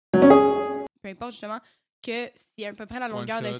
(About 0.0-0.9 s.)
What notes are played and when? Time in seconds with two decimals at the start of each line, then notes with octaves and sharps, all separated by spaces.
0.13 F#3
0.22 C#4
0.30 G#4